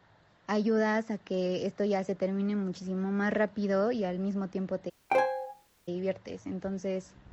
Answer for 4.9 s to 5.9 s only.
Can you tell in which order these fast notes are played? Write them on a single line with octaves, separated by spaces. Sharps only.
G5 C5 G#5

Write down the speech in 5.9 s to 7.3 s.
diviertes. Entonces,